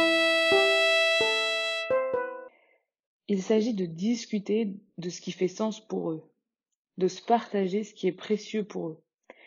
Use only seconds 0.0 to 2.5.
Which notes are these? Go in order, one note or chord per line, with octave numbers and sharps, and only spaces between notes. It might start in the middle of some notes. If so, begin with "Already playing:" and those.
Already playing: E4 E5
G4
A4
C5
B4